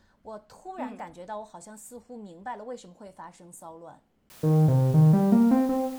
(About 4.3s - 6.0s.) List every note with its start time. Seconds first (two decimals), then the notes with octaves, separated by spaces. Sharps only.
4.43 D#3
4.68 C3
4.94 D#3
5.13 G3
5.32 A#3
5.51 C4
5.69 C4